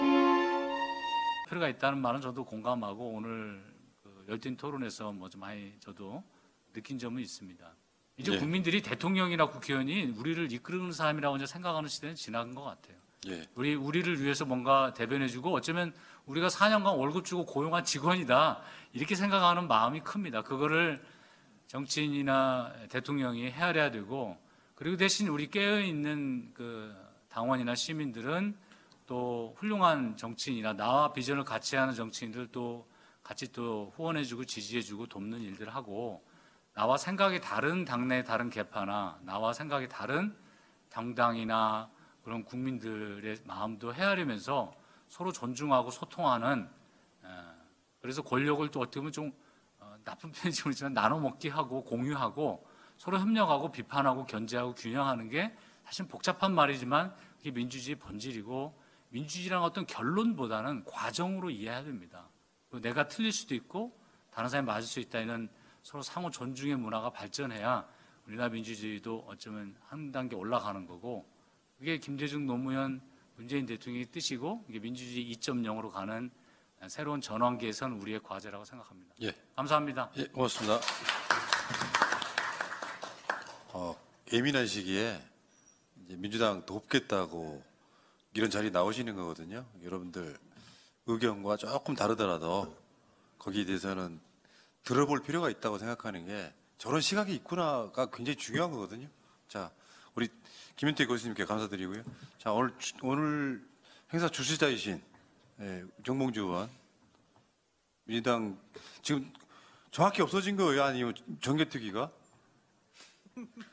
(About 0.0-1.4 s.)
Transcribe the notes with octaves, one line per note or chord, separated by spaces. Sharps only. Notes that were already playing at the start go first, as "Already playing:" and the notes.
Already playing: C#4 F4 A4
A5
A#5
A#5